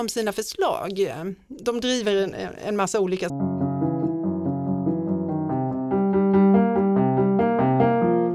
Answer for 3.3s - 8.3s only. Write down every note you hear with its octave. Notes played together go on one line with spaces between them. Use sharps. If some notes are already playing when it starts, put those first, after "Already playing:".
Already playing: C#3
F#2
C#3
E3
E3
F#2
C#3
F#2
E3
F#2
D#3
C3
C3
G3
G3
G3
A#3
G3
C3
G3
A#3
C3
A#3
F3